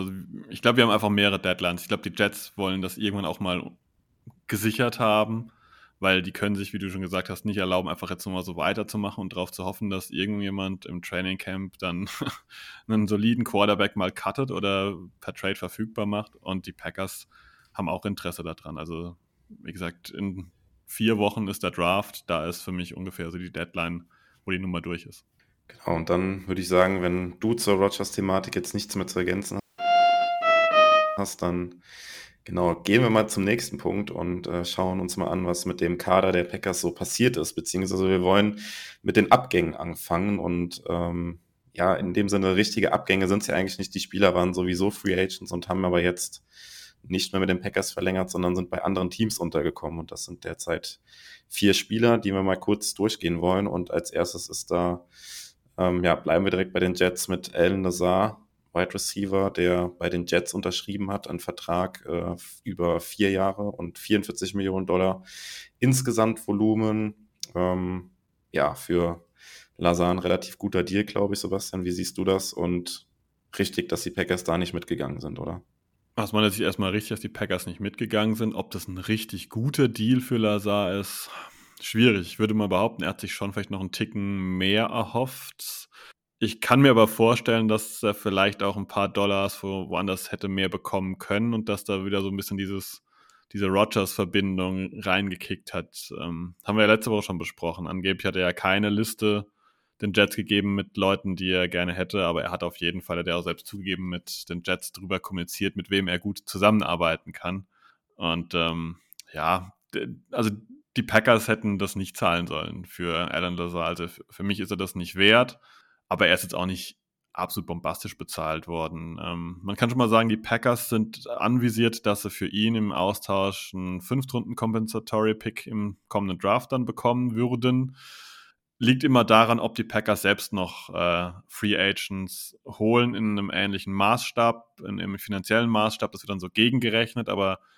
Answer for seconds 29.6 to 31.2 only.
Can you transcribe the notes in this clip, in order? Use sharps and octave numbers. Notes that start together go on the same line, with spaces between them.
F5
E5
D#5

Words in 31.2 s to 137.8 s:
hast, dann Genau, gehen wir mal zum nächsten Punkt und äh, schauen uns mal an, was mit dem Kader der Packers so passiert ist, beziehungsweise wir wollen mit den Abgängen anfangen und ähm, ja, in dem Sinne richtige Abgänge sind es ja eigentlich nicht. Die Spieler waren sowieso Free Agents und haben aber jetzt nicht mehr mit den Packers verlängert, sondern sind bei anderen Teams untergekommen und das sind derzeit vier Spieler, die wir mal kurz durchgehen wollen und als erstes ist da, ähm, ja, bleiben wir direkt bei den Jets mit Alan Lazar, Wide Receiver, der bei den Jets unterschrieben hat, einen Vertrag äh, über vier Jahre und 44 Millionen Dollar insgesamt Volumen. Ähm, ja, für Lazar ein relativ guter Deal, glaube ich, Sebastian. Wie siehst du das? Und richtig, dass die Packers da nicht mitgegangen sind, oder? Aus meiner Sicht erstmal richtig, dass die Packers nicht mitgegangen sind. Ob das ein richtig guter Deal für Lazar ist, schwierig. Ich würde mal behaupten, er hat sich schon vielleicht noch einen Ticken mehr erhofft. Ich kann mir aber vorstellen, dass er vielleicht auch ein paar Dollars wo, woanders hätte mehr bekommen können und dass da wieder so ein bisschen dieses, diese Rogers-Verbindung reingekickt hat. Ähm, haben wir ja letzte Woche schon besprochen. Angeblich hat er ja keine Liste den Jets gegeben mit Leuten, die er gerne hätte, aber er hat auf jeden Fall, er hat auch selbst zugegeben, mit den Jets drüber kommuniziert, mit wem er gut zusammenarbeiten kann. Und ähm, ja, also die Packers hätten das nicht zahlen sollen für Alan Lazar. Also für mich ist er das nicht wert aber er ist jetzt auch nicht absolut bombastisch bezahlt worden. Ähm, man kann schon mal sagen, die Packers sind anvisiert, dass sie für ihn im Austausch einen Fünftrunden-Compensatory-Pick im kommenden Draft dann bekommen würden. Liegt immer daran, ob die Packers selbst noch äh, Free Agents holen in einem ähnlichen Maßstab, in einem finanziellen Maßstab, das wird dann so gegengerechnet, aber